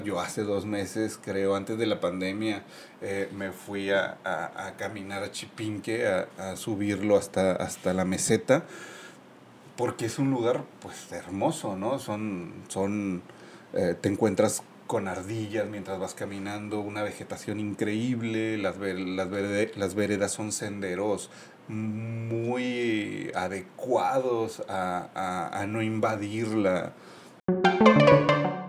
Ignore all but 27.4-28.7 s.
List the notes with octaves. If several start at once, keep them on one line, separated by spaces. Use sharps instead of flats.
F#3
F#3 F5 G5
A3
C5 D5
D3 D5
D3 B4 C#5
D3 C5 D5
F#3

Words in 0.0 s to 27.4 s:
Yo hace dos meses, creo, antes de la pandemia, eh, me fui a, a, caminar a Chipinque, a, a subirlo hasta, hasta la meseta porque es un lugar pues hermoso, ¿no? Son, son, eh, te encuentras con ardillas mientras vas caminando, una vegetación increíble, las, las, las veredas son senderos muy adecuados a, no invadir la,